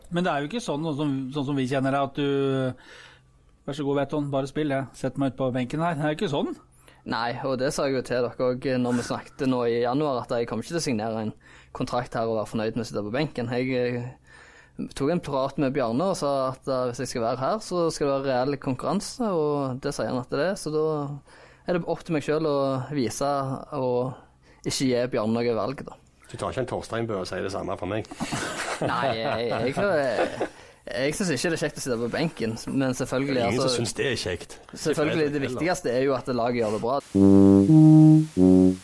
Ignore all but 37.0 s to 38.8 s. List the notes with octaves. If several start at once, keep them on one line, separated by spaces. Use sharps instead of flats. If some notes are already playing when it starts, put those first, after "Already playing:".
G2
D#3
F#2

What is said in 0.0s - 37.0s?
Men det er jo ikke sånn, sånn som, sånn som vi kjenner det, at du Vær så god, Veton, bare spill, jeg setter meg ut på benken her. Det er jo ikke sånn. Nei, og det sa jeg jo til dere òg når vi snakket nå i januar, at jeg kommer ikke til å signere en kontrakt her og være fornøyd med å sitte på benken. Jeg eh, tok en prat med Bjarne og sa at eh, hvis jeg skal være her, så skal det være reell konkurranse, og det sier han at det er. Så da er det opp til meg sjøl å vise og ikke gi Bjarne noe valg, da. Du tar ikke en Torstein Bø og sier det samme for meg? Nei, jeg, jeg, jeg, jeg syns ikke det er kjekt å sitte på benken, men selvfølgelig Ingen som altså, syns det er kjekt. Selvfølgelig, Det viktigste er jo at laget gjør det bra.